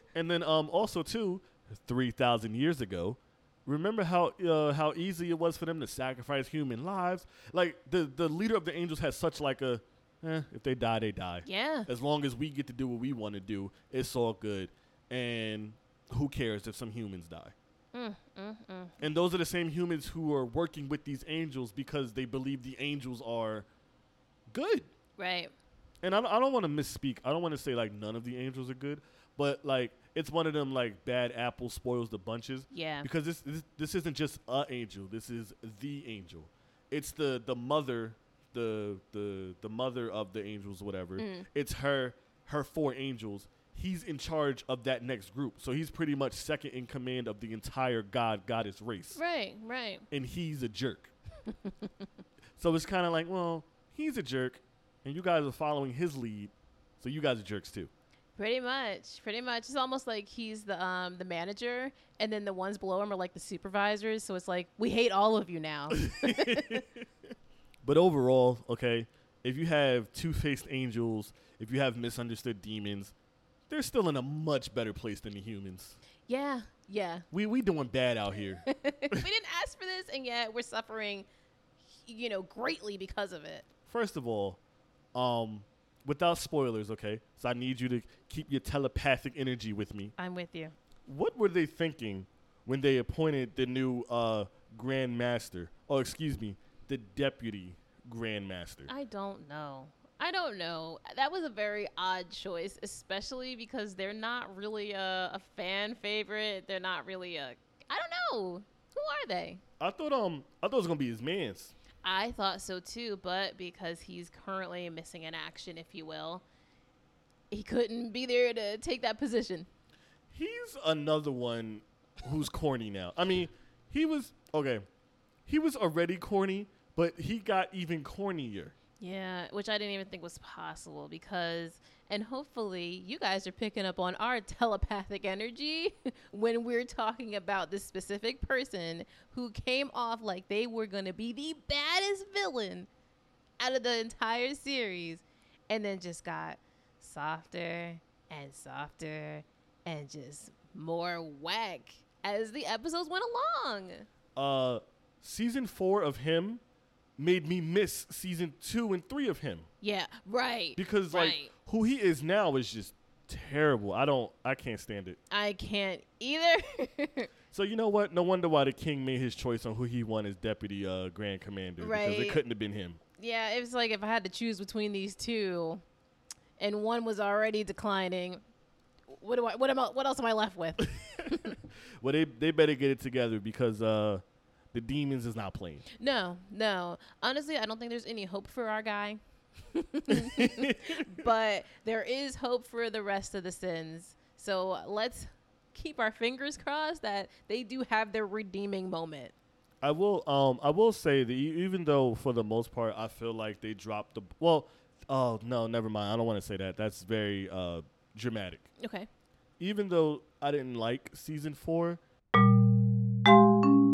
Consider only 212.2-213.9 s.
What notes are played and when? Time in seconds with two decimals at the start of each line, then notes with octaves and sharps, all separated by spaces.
212.34 A#2 G3
213.26 G#3 G4 F5 C6
213.63 C#4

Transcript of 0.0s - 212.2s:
And then um also too, three thousand years ago, remember how uh, how easy it was for them to sacrifice human lives? Like the the leader of the angels has such like a eh, if they die, they die. yeah. As long as we get to do what we want to do, it's all good. And who cares if some humans die? Mm, mm, mm. And those are the same humans who are working with these angels because they believe the angels are good. Right. And I don't, I don't want to misspeak. I don't want to say like none of the angels are good, but like it's one of them like bad apple spoils the bunches. Yeah. Because this this, this isn't just a angel. This is the angel. It's the the mother, the the the mother of the angels, whatever. Mm. It's her her four angels. He's in charge of that next group, so he's pretty much second in command of the entire god goddess race Right, right. and he's a jerk. so it's kind of like, well, he's a jerk, and you guys are following his lead, so you guys are jerks too. Pretty much, pretty much. It's almost like he's the um the manager, and then the ones below him are like the supervisors. So it's like we hate all of you now. But overall, okay, if you have two-faced angels, if you have misunderstood demons, they're still in a much better place than the humans. yeah, yeah. We we doing bad out here. we didn't ask for this, and yet we're suffering, you know, greatly because of it. First of all, um, without spoilers, okay. So I need you to keep your telepathic energy with me. I'm with you. what were they thinking when they appointed the new uh, Grand Master? Oh, excuse me, the deputy Grand Master. I don't know. I don't know. That was a very odd choice, especially because they're not really a, a fan favorite. They're not really a. I don't know. Who are they? I thought um I thought it was gonna be his man's. I thought so too, but because he's currently missing in action, if you will, he couldn't be there to take that position. He's another one who's corny now. I mean, he was okay. He was already corny, but he got even cornier. Yeah, which I didn't even think was possible because, and hopefully you guys are picking up on our telepathic energy when we're talking about this specific person who came off like they were going to be the baddest villain out of the entire series and then just got softer and softer and just more whack as the episodes went along. Uh, season four of him made me miss season two and three of him Yeah, right. because right. like who he is now is just terrible. I don't. I can't stand it. I can't either. So you know what? No wonder why the king made his choice on who he won as deputy uh, grand commander because it couldn't have been him. Yeah, it was like if I had to choose between these two, and one was already declining. What do I? What am I? What else am I left with? Well, they they better get it together because uh, the demons is not playing. no, no. Honestly, I don't think there's any hope for our guy. but there is hope for the rest of the sins. So let's keep our fingers crossed that they do have their redeeming moment. I will um I will say that even though for the most part I feel like they dropped the well oh no never mind I don't want to say that that's very uh dramatic. Okay. Even though I didn't like season 4,